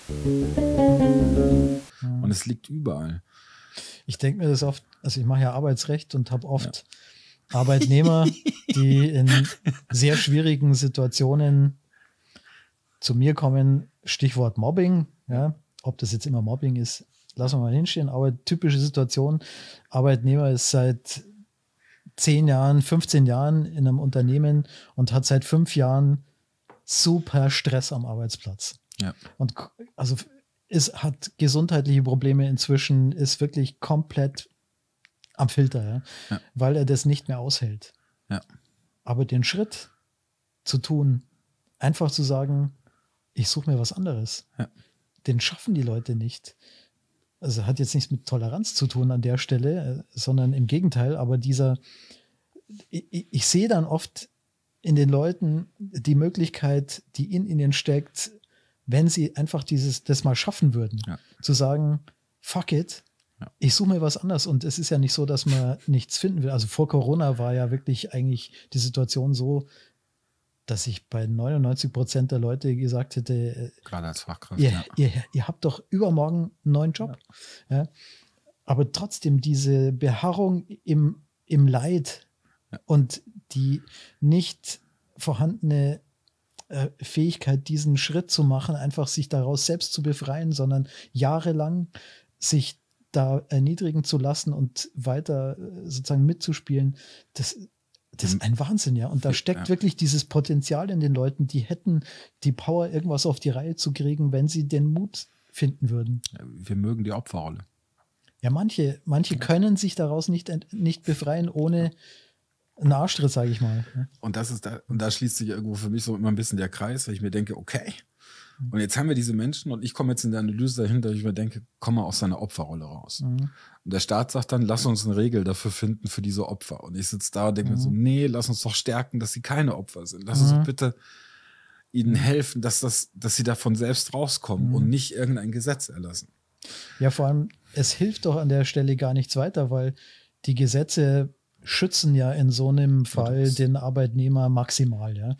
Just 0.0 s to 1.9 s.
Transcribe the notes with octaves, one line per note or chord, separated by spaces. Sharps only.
D2
C#3
D2
D2 D4
C#3 C#4
C#3
C#3 C4
C#2
C#3
C#2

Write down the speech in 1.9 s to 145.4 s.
Mhm. Und es liegt überall. Ich denke mir das oft, also ich mache ja Arbeitsrecht und habe oft ja. Arbeitnehmer, die in sehr schwierigen Situationen zu mir kommen, Stichwort Mobbing, ja, ob das jetzt immer Mobbing ist, lassen wir mal hinstehen, aber typische Situation, Arbeitnehmer ist seit 10 Jahren, 15 Jahren in einem Unternehmen und hat seit fünf Jahren super Stress am Arbeitsplatz. Ja. Und also ist, hat gesundheitliche Probleme inzwischen, ist wirklich komplett am Filter, ja? ja. weil er das nicht mehr aushält. Ja. Aber den Schritt zu tun, einfach zu sagen, ich suche mir was anderes. Den schaffen die Leute nicht. Also hat jetzt nichts mit Toleranz zu tun an der Stelle, äh, sondern im Gegenteil, aber dieser, ich, ich sehe dann oft in den Leuten die Möglichkeit, die in ihnen steckt, wenn sie einfach dieses, das mal schaffen würden, ja. zu sagen, fuck it, ja. ich suche mir was anderes. Und es ist ja nicht so, dass man nichts finden will. Also vor Corona war ja wirklich eigentlich die Situation so, dass ich bei 99 Prozent der Leute gesagt hätte, äh, gerade als Fachkraft, ihr, ja. ihr, ihr habt doch übermorgen einen neuen Job. Ja. ja. Aber trotzdem diese Beharrung im, im Leid und die nicht vorhandene äh, Fähigkeit, diesen Schritt zu machen, einfach sich daraus selbst zu befreien, sondern jahrelang sich da erniedrigen zu lassen und weiter äh, sozusagen mitzuspielen, das, das ist ein Wahnsinn, ja. Und da steckt ja. wirklich dieses Potenzial in den Leuten, die hätten die Power, irgendwas auf die Reihe zu kriegen, wenn sie den Mut finden würden. Ja, wir mögen die Opferrolle. Ja, manche, manche können sich daraus nicht, nicht befreien, ohne einen Arschtritt, sage ich mal. Und das ist da, und da schließt sich irgendwo für mich so immer ein bisschen der Kreis, weil ich mir denke, okay, und jetzt haben wir diese Menschen und ich komme jetzt in der Analyse dahinter, ich mir denke, komm mal aus seiner Opferrolle raus. Mhm. Und der Staat sagt dann, lass uns eine Regel dafür finden für diese Opfer. Und ich sitze da und denke mhm. mir so, mhm. nee, lass uns doch stärken, dass sie keine Opfer sind. Lass mhm. uns bitte ihnen helfen, dass das, dass sie davon selbst rauskommen mhm. und nicht irgendein Gesetz erlassen. Ja, vor allem, es hilft doch an der Stelle gar nichts weiter, weil die Gesetze schützen ja in so einem Fall den Arbeitnehmer maximal, ja.